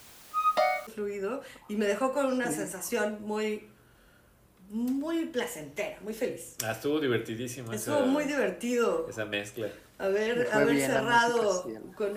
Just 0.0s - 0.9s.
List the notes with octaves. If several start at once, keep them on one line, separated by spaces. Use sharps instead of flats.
D#6
D5 D#5 F5 F#5